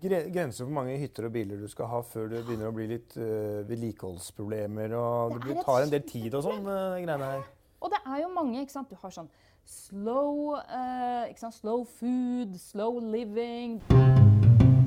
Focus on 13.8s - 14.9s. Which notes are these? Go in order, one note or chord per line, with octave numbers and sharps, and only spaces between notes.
C3
G#2
A#2
C3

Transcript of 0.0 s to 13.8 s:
Gre grenser for hvor mange hytter og biler du skal ha før det begynner å bli litt uh, vedlikeholdsproblemer. Og det, Det tar en del tid og sånn, uh, greiene her. Og det er jo mange. ikke sant? Du har sånn slow, eh, sant? slow food, slow living.